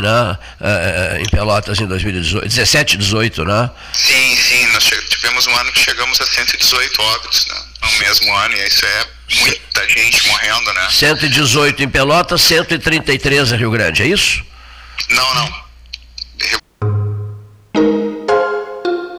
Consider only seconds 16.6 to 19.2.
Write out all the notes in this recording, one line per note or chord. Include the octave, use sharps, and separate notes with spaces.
G#2
G#3 D#4 A#4
G#4 C5 F5 G#5 C6 F6
F4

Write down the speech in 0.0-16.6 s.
né? É, em Pelotas em 2018, 17, 18, né? Sim, sim. Nós tivemos um ano que chegamos a 118 óbitos, né? No mesmo ano, e isso é muita gente morrendo, né? 118 em Pelotas, 133 em Rio Grande, é isso? Não, não. Rio